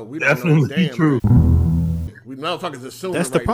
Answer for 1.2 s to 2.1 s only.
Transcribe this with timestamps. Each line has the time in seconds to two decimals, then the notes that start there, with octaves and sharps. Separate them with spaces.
1.24 G#2
1.30 B2
1.36 E2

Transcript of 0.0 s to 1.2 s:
We don't know definitely damn true.